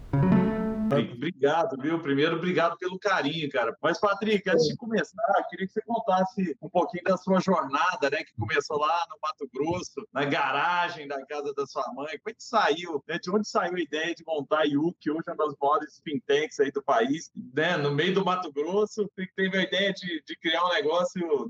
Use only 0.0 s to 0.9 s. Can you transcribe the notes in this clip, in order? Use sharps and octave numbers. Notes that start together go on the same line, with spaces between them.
C#3
F#3
A3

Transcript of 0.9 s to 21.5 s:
Patrick, obrigado, viu? Primeiro, obrigado pelo carinho, cara. Mas, Patrick, antes de começar, queria que você contasse um pouquinho da sua jornada, né? Que começou lá no Mato Grosso, na garagem da casa da sua mãe. Como é que saiu? Né? De onde saiu a ideia de montar a IU, que hoje é uma das maiores fintechs aí do país, né? No meio do Mato Grosso, teve a ideia de, de criar um negócio